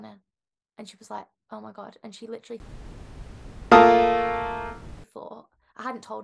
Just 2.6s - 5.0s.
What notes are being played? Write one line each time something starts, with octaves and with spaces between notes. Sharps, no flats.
A3 A#3 F4 A5 D#6 F6